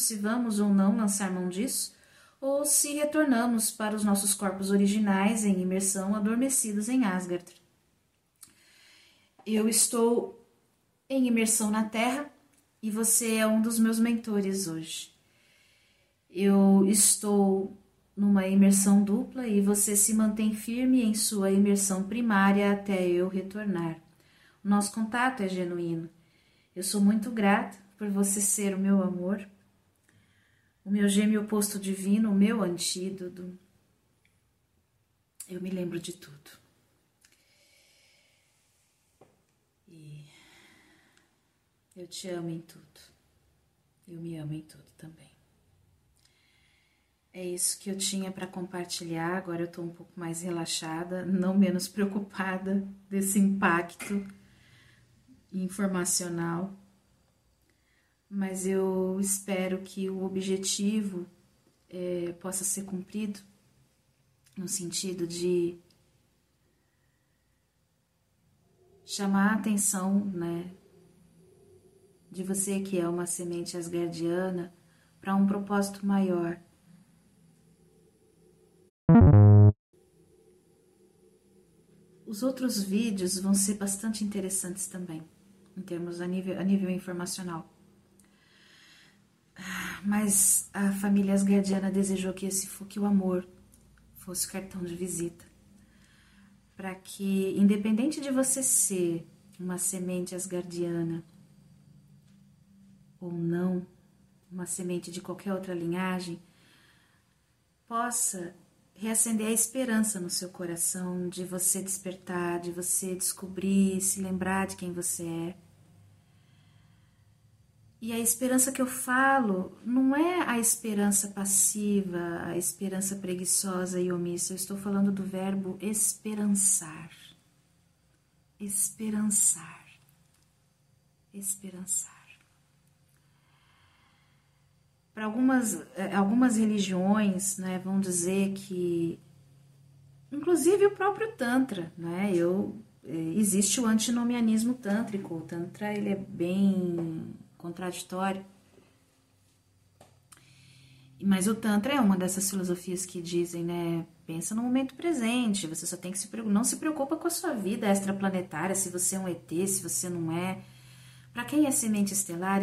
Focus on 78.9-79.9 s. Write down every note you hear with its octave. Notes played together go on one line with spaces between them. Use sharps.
E3
A#3
F#2
D3
G#2